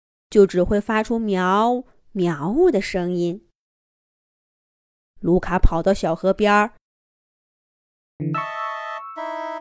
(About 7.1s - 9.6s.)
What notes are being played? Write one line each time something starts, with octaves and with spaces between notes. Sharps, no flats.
D3 E3
D#5 E5 A5 C#6 E6
D#4 E4 E5